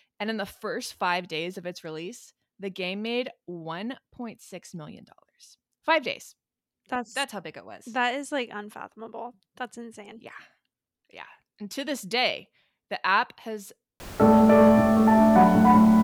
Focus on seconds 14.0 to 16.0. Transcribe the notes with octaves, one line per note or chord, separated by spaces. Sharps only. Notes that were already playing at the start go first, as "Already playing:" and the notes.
A2 A4 D5
A3
A4 D5
A3
A2
A3
E5 A5
D4
F#3 F#5 B5
A2
F#5 B5
A2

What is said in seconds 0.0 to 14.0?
And in the first five days of its release, the game made $1.6 million. Five days. That's That's how big it was. that is like unfathomable. That's insane. Yeah. Yeah. And to this day, the app has